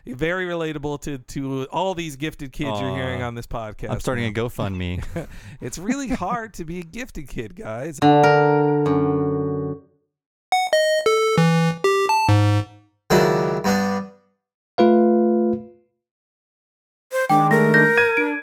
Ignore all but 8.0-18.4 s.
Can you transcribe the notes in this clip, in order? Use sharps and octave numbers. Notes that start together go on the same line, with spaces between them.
D3
A#4
F#2
F#5
D#5
A4
E3
G4
A5
G#2
C#2 D#3 F#3 D4 E4
G2 B3 D4
A3 F4 B4 F5
C5
D#3 G#3 D4 G5 D6
A3 A#4 A#6
G6 A#6
G#6 D#7
D4 D7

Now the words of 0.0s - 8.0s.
very relatable to to all these gifted kids you're hearing on this podcast. I'm starting a now. GoFundMe. It's really hard to be a gifted kid, guys.